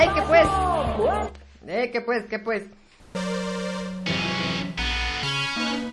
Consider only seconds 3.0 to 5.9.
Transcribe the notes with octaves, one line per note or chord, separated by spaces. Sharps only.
F#3 A#4 C5 D5
F2 G#2 C3 E3 C#4
A#1 D3 B3 A#5
C#3 C#4 B5 F6 G#6
A#3 D#4 B4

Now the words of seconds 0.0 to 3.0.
¡Ay, qué pues! Eh, qué pues, qué pues.